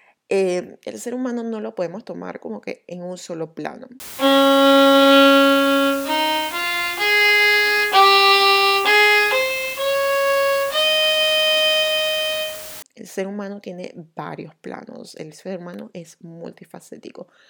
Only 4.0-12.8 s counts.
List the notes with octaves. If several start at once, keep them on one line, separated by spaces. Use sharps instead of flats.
C#4
D#4
F4
G#4
G4
G#4
C5
C#5
D#5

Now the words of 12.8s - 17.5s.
El ser humano tiene varios planos. El ser humano es multifacético.